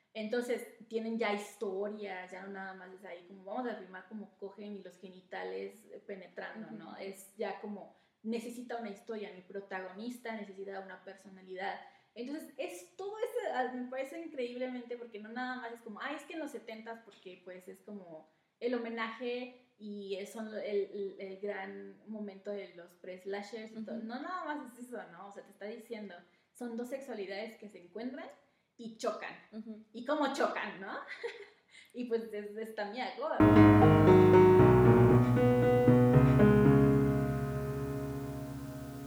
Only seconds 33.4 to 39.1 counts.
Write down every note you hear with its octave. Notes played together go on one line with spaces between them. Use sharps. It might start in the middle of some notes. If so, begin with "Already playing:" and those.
Already playing: A#1 G#2
G#2
D#3
F#3
F#3
B1
A#2
B2
B3
B3
B2
C#2
G#3
C#3